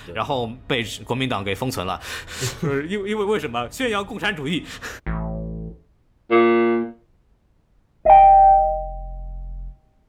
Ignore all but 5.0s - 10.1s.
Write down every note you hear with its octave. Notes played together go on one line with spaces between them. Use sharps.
A1
A#2
F1 D#5 G5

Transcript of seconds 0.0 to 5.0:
然后被国民党给封存了，就是因为因为为什么宣扬共产主义